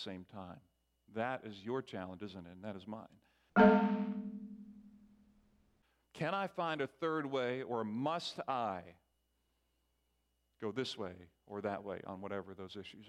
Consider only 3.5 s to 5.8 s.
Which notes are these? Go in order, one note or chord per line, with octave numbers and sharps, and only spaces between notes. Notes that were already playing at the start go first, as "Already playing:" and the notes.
G3 G#3 B3 A4 D#5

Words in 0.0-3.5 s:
same time? That is your challenge, isn't it? And that is mine.